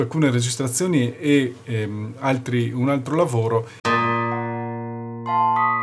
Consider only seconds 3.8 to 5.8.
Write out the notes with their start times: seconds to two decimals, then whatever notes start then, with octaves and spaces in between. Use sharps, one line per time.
3.85 A#2 D#6 A6
4.32 F#5
5.26 F5 A5 C6
5.56 C#6 D#6 B6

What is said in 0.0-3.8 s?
alcune registrazioni e ehm, altri, un altro lavoro